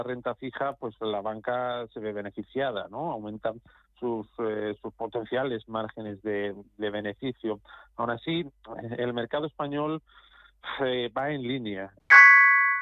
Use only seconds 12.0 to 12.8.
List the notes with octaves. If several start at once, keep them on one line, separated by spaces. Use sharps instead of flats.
C#6 F#6 G#6 B6 C#7